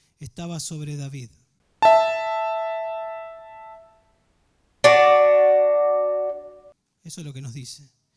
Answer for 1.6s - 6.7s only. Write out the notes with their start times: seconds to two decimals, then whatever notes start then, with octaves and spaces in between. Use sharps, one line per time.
1.82 E5 A5
4.84 D4 F#4 D5